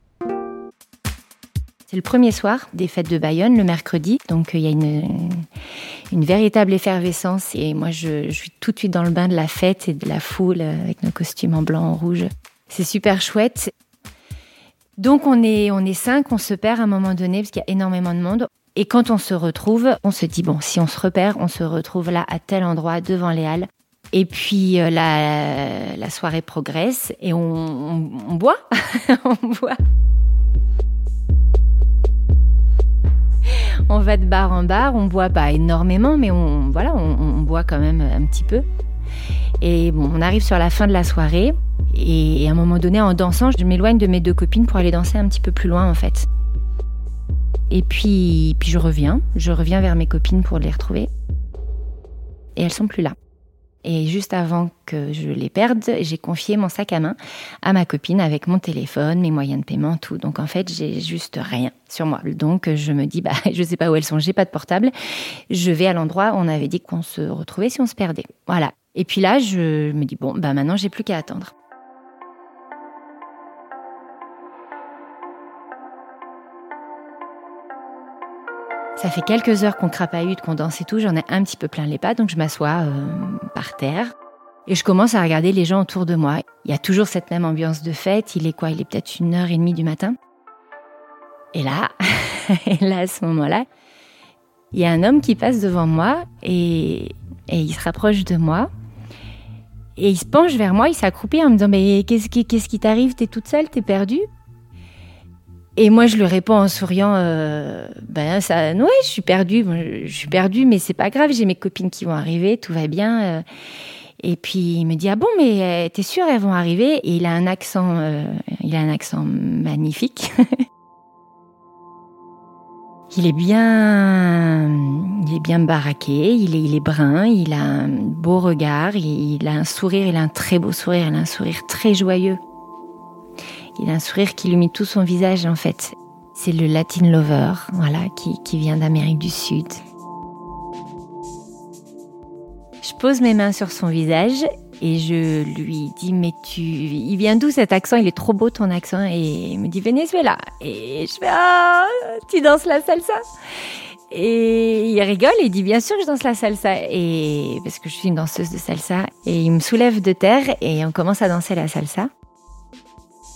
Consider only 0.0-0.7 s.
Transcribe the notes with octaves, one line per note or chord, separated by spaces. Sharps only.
A#3 F4 G4